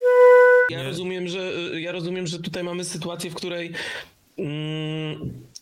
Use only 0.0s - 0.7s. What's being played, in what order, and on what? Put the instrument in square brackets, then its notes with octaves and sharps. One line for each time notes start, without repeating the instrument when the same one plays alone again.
[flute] B4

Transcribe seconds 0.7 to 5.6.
ja, rozumiem, że, ja rozumiem, że tutaj mamy sytuację, w której mm,